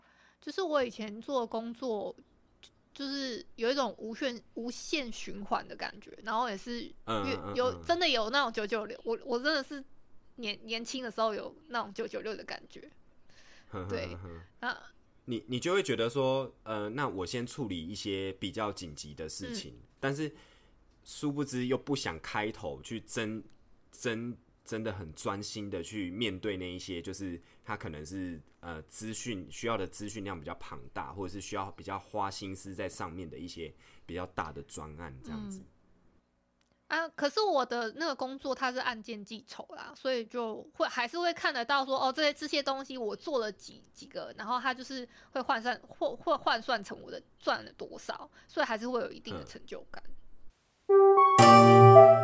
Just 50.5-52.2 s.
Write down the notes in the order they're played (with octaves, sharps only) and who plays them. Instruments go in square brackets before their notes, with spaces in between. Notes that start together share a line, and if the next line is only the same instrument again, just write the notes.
[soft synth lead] G4
C#6
[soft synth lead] A#2 [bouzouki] G4 G#4 D5
[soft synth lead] E5